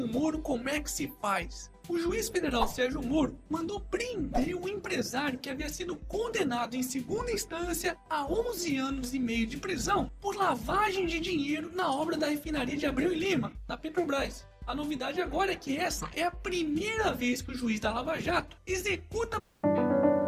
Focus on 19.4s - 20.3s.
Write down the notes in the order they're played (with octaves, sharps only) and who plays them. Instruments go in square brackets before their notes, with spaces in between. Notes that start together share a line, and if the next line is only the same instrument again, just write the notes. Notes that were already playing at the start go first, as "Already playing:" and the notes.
[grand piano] G2 E3 D4
B3
C#4
D4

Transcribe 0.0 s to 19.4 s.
o Moro como é que se faz. O juiz federal Sérgio Moro mandou prender um empresário que havia sido condenado em segunda instância a 11 anos e meio de prisão por lavagem de dinheiro na obra da refinaria de Abreu e Lima, da Petrobras. A novidade agora é que essa é a primeira vez que o juiz da Lava Jato executa